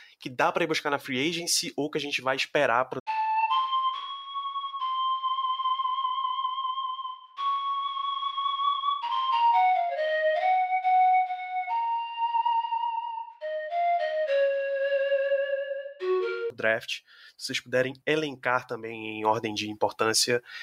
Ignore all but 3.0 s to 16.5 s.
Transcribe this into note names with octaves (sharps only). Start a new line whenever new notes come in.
A5
C6
C#6
C6
C#6
A#5
C6
A#5
F#5
F5
C#5
D#5
F5
F#5
F#5
F#5
A#5
D#5
F5
D#5
C#5
F#4
A#4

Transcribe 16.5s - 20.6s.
o draft? Se vocês puderem elencar também em ordem de importância,